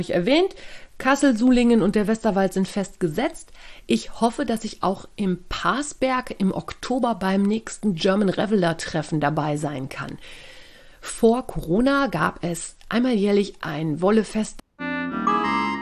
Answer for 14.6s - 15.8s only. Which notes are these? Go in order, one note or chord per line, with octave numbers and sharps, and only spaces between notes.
F2 D4
D#1 G3
E4 G#4 D6
C#2 A#5 C6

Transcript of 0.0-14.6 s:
ich erwähnt. Kassel, Sulingen und der Westerwald sind festgesetzt. Ich hoffe, dass ich auch im Parsberg im Oktober beim nächsten German Reveler Treffen dabei sein kann. Vor Corona gab es einmal jährlich ein Wollefest,